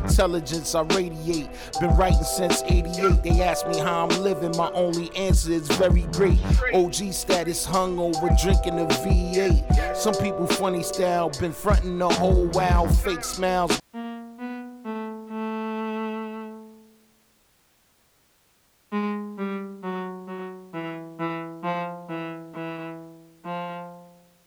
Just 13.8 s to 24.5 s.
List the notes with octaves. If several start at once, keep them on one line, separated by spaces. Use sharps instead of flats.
A#3
B3
A3
A3
G#3
G3
F#3
F#3
E3
E3
F3
E3
E3
F3